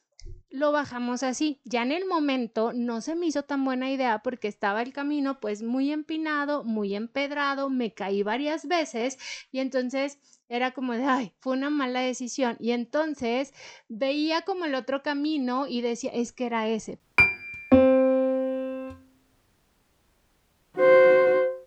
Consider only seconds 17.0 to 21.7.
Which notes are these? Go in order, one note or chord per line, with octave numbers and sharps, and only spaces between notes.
D7
C4
F#4 C5